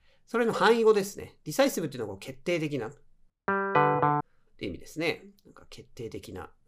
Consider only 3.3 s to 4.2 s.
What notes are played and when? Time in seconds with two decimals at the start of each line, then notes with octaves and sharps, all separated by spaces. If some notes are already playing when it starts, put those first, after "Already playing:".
3.48 G3
3.75 D3 B4
4.02 D3